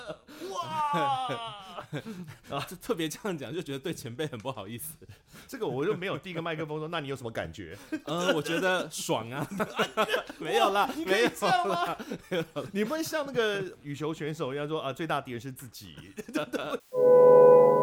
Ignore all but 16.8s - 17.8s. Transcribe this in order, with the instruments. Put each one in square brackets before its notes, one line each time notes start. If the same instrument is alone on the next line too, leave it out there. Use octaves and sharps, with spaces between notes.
[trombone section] D#2 C#3 G#3 B4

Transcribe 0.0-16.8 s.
哇！啊，就特别这样讲，就觉得对前辈很不好意思。这个我就没有递个麦克风说，那你有什么感觉？嗯， 我觉得爽啊！没有啦，你可以这样吗？你不会像那个羽球选手一样说啊，最大敌人是自己。